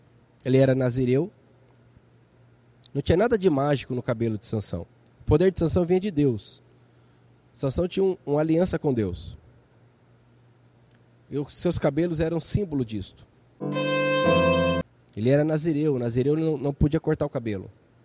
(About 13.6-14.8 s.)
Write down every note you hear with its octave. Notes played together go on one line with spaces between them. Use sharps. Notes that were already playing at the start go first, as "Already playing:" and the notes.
Already playing: D3 G3 B3 E4
C5
F2 E3 A3 E4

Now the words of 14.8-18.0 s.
Ele era nazireu. Nazireu não, não podia cortar o cabelo.